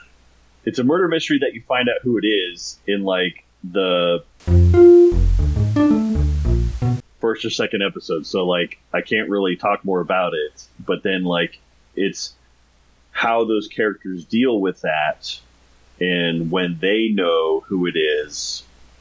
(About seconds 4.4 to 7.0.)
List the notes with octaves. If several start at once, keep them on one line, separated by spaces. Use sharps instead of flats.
F2
F4
F1
D2
G#2
D4
A3
D2
A#1
B2